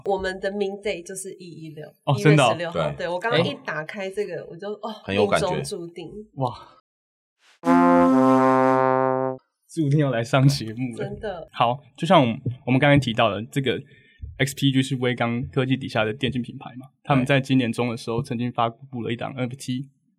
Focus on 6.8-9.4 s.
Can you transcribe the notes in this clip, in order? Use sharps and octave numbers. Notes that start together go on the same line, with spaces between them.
F3 C4
C3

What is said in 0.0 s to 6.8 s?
我们的 main day 就是一一六一哦真的哦月十六号。对对我刚刚哎一打开这个，我就哦，命很有感觉中注定，哇，